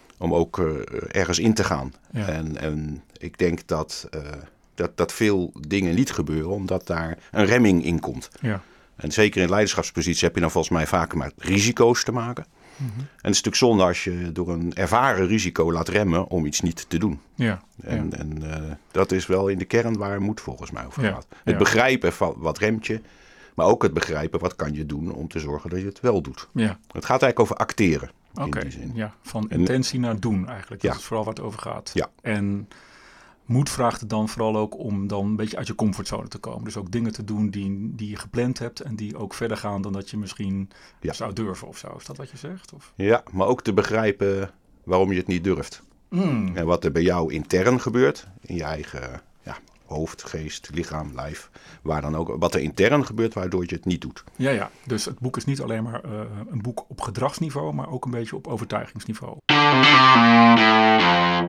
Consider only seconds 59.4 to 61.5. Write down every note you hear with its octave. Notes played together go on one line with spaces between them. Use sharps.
D3
C3
D3
C3
A#2
A2
F2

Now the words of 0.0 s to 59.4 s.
Om ook uh, ergens in te gaan. Ja. En, en ik denk dat, uh, dat, dat veel dingen niet gebeuren, omdat daar een remming in komt. Ja. En zeker in leiderschapsposities heb je dan volgens mij vaker met risico's te maken. En het is natuurlijk zonde als je door een ervaren risico laat remmen om iets niet te doen. Ja, en, en uh, dat is wel in de kern waar moed volgens mij over gaat. Het begrijpen van wat remt je, Maar ook het begrijpen, wat kan je doen om te zorgen dat je het wel doet. Ja, Het gaat eigenlijk over acteren. oké. Ja, van En- intentie naar doen eigenlijk. Dat is vooral waar het over gaat. Ja. En moed vraagt het dan vooral ook om dan een beetje uit je comfortzone te komen. Dus ook dingen te doen die, die je gepland hebt en die ook verder gaan dan dat je misschien Ja. zou durven of zo. Is dat wat je zegt? Of? Ja, maar ook te begrijpen waarom je het niet durft. Mm. En wat er bij jou intern gebeurt, in je eigen ja, hoofd, geest, lichaam, lijf, waar dan ook, wat er intern gebeurt waardoor je het niet doet. Ja, ja. Dus het boek is niet alleen maar eh, een boek op gedragsniveau, maar ook een beetje op overtuigingsniveau.